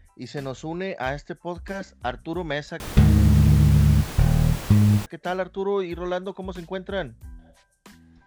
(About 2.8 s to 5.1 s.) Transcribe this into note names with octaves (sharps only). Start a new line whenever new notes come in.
D2 G#2 D3 D#3
D#1
G#2